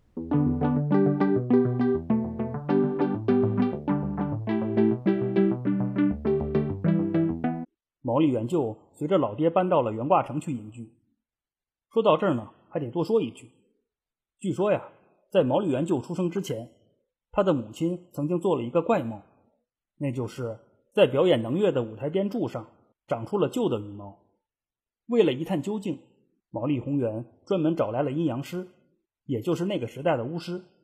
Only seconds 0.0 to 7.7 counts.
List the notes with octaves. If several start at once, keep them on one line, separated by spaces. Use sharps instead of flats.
E2
D3 B3 D4
E2
D3 B3 D4
D3
G3 D4 G4
D3
G3 D4 G4
B2
B3 G4
B2
B3 G4
E2
B2 A3
E2
B2 A3
D3
G3 B3 D4 G4
D3
G3 B3 D4 G4
A2
G3 B3 G4
A2
G3 B3 G4
D2
D3 G3 D4
D2
D3 G3 D4
A2
A3 E4 G4
A2
A3 E4 G4
B2
G3 E4 G4
B2
G3 E4 G4
B2
G3 D4
B2
G3 D4
D2
D3 A3 G4
D2
D3 A3 G4
G2
E3 G3 E4
G2
E3 G3 E4
E2
E3 B3